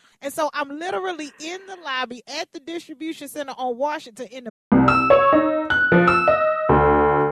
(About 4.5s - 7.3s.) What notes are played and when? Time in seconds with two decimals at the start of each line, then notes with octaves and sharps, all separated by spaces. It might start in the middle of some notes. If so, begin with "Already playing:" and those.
4.72 C2
4.88 E6
5.10 C#5
5.33 D#4
5.70 F#6
5.92 F3
6.08 E6
6.28 D#5
6.69 D2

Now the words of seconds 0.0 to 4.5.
And so I'm literally in the lobby at the distribution center on Washington in the